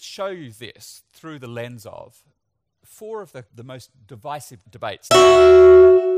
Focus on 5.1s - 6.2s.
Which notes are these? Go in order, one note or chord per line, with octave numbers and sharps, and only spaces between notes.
F#4 E5